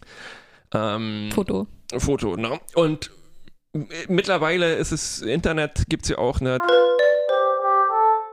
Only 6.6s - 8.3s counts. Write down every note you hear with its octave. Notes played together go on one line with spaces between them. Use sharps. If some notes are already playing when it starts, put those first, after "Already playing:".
Already playing: F4
B4
D5
G4 C5
G4
A4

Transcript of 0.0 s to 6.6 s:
ähm, Foto. Foto. Ne? Und mittlerweile ist es, Internet gibt's ja auch, ne?